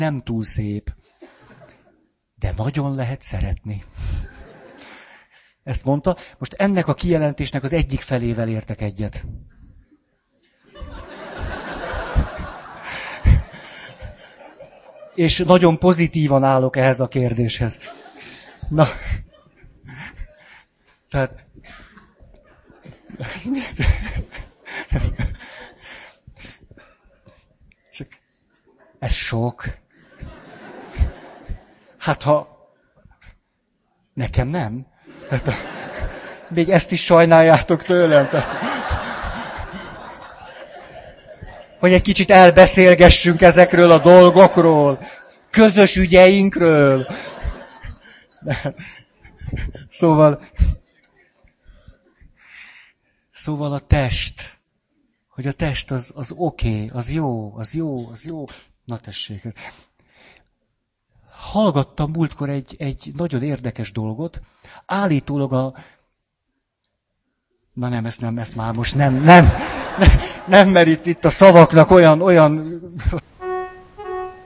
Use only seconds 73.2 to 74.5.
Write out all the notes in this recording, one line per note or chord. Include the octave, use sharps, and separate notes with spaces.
F#4
G#4
F#4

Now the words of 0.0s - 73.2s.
nem túl szép, de nagyon lehet szeretni. Ezt mondta. Most ennek a kijelentésnek az egyik felével értek egyet. És nagyon pozitívan állok ehhez a kérdéshez. Na, tehát csak ez sok. Hát ha nekem nem. Tehát, még ezt is sajnáljátok tőlem. Tehát, hogy egy kicsit elbeszélgessünk ezekről a dolgokról, közös ügyeinkről. Szóval, szóval a test, hogy a test az, az oké, okay, az jó, az jó, az jó. Na tessék. Hallgattam múltkor egy, egy nagyon érdekes dolgot, állítólag a... Na nem, ezt nem, ezt már most nem, nem, nem, mert itt, itt a szavaknak olyan, olyan